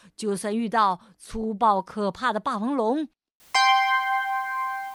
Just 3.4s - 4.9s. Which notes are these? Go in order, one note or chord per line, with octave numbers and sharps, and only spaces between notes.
G5 C6